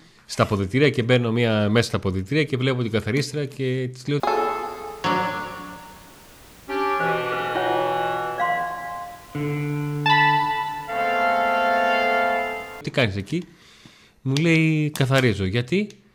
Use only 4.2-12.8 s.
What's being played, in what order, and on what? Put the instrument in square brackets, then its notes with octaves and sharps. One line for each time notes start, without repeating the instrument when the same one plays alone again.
[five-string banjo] G#4 A4
[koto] F#3 D4
[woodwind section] C#4 D4 G4
[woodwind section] B2 E3 [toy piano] C5
[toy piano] B4
F4 C#5 F#5
D5 F5 C6
[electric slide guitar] D3
[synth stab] A5 B5
[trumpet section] G#3 A3 B3 C4 A4 F5